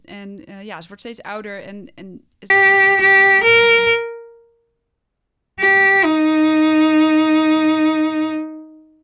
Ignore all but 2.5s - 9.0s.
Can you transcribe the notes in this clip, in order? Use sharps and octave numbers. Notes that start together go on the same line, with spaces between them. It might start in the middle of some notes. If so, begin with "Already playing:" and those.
Already playing: G4
G4
A#4
G4
D#4